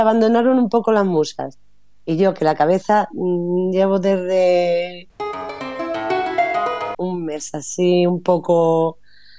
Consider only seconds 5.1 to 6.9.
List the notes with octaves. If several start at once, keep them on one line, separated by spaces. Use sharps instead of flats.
G#4
F#2
D5
C4
E4
A2
F#4
E4
F5
G#3
B4
G#2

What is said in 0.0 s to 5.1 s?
abandonaron un poco las musas y yo que la cabeza mm, llevo desde